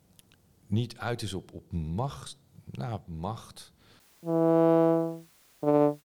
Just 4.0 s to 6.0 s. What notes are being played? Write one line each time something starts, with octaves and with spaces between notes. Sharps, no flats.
E3
D3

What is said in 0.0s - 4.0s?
niet uit is op, op macht, nou, macht